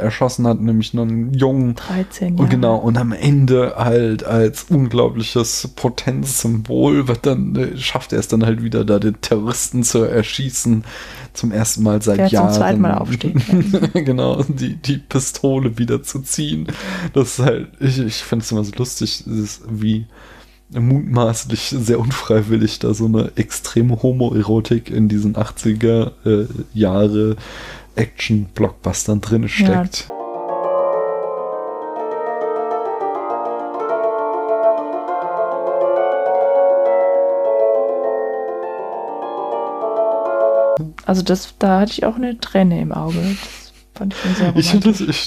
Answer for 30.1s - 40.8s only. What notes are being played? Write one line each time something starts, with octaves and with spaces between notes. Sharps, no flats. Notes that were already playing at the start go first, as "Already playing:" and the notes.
Already playing: A#3 D4 G4
F4
F3
F3 C#5
G#3 D5
B3 A#4
F3 A4
F3
G#3
B3
D#4
A#3
D#4
A#3 A4
D#4 A#4
A#3
D#4 A4
A#3
A#3 A4
A#3 G4
D4 G4
F4 G#4
A#3
A#3
D4
F4
A4
A3 A#4
A3
D4
F4
A3
A3
D4
F4
F4 C5
F3
A3
C#4
F4 C5
F3 D5
A3 F#5
C#4 F#5
A#3 F#5
F5
A#3 F#5
C#4
F4
A#3 E5
A#3
C#4
F4
A3 E5
A3
C4
F4
A3 A#5
A3
C4
F4
F4 A5
G3
A#3
D4
F4 G#5
G3
A#3 D5
D4
A3
A3
C#4
F4
A3
A3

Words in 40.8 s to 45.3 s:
Ja, also das, da hatte ich auch eine Träne im Auge. Das fand ich schon sehr Ich finde das, ich